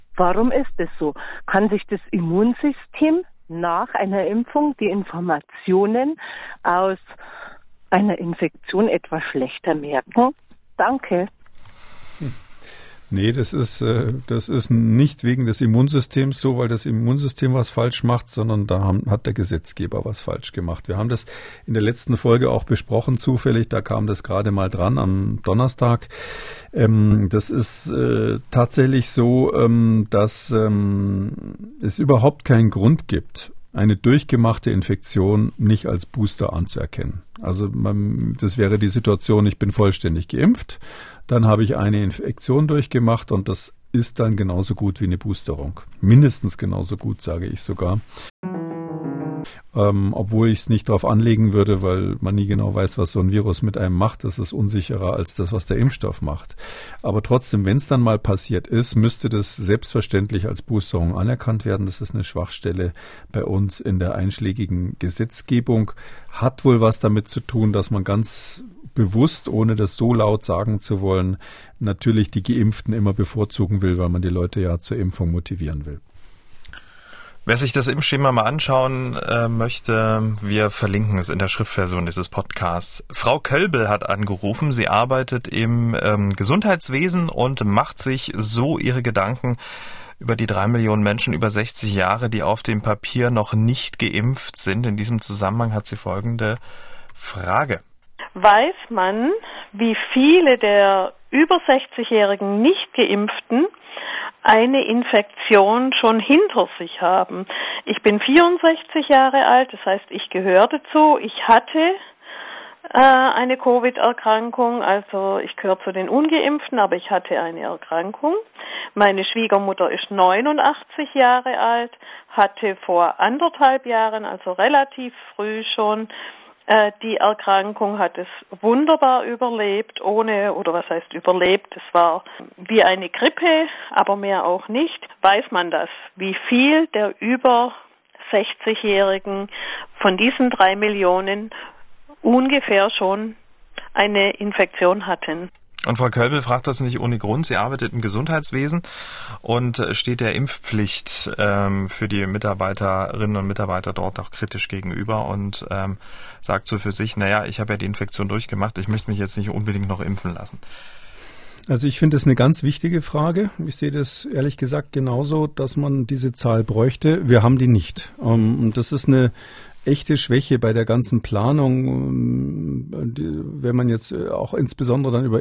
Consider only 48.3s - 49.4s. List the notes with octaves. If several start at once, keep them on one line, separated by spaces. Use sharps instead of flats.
F#3
E3
E3
D#3
C#3
D#3